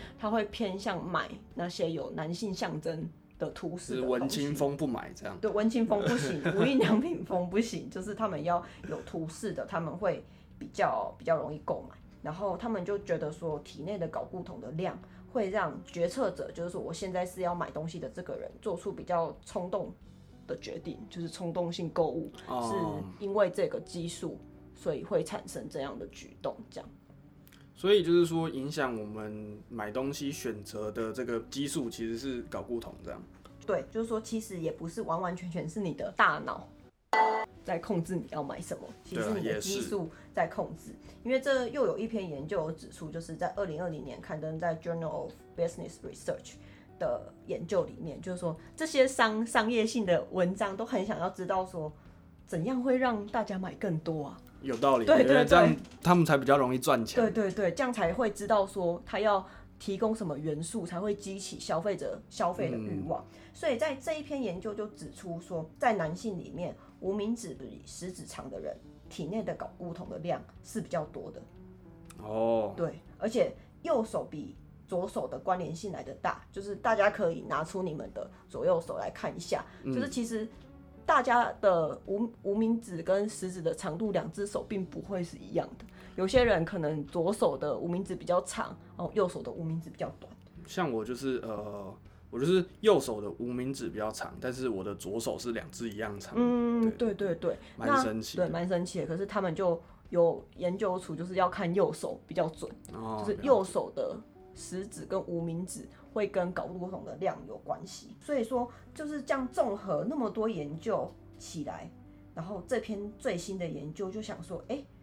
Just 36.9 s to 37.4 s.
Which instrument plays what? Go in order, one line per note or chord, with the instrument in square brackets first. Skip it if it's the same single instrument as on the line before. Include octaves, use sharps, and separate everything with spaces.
[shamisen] A3